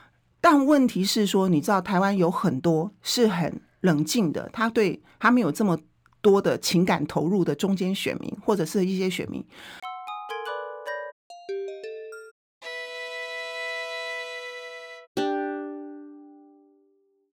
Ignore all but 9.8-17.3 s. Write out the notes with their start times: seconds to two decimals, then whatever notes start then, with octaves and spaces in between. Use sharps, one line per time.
9.82 F#5 C6 E6
10.07 G#5 D#6
10.29 A4 A#4 G#5 C6 G#6 D7
10.46 B4 D5 B5 D6 F#6 F#7
10.86 C#5 D5 B5 G6 A#6
11.30 F5
11.49 G4
11.68 D#5
11.84 A4
12.12 F6
12.62 B4 E5
15.17 D4 G4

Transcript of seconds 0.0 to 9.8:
但问题是说，你知道台湾有很多是很冷静的，他对他没有这么多的情感投入的中间选民或者是一些选民。